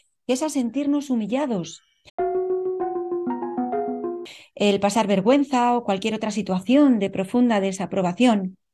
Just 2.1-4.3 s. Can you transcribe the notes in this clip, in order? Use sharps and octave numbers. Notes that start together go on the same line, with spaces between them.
F#4 F5
F#4
F#4
F#4
F4 F#5
F4
F4
B3 A#5
F4 G#5
B3 F#5
G#4 F5
B3
F4